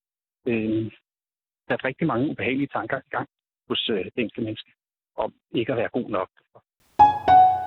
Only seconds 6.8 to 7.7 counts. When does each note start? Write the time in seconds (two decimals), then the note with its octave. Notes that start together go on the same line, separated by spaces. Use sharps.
6.99 G#5
7.28 F#5